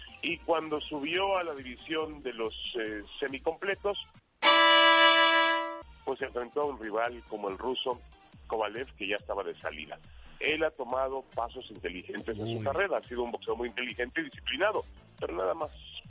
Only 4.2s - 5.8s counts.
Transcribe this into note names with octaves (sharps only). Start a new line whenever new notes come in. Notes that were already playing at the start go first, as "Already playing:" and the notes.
E4 D5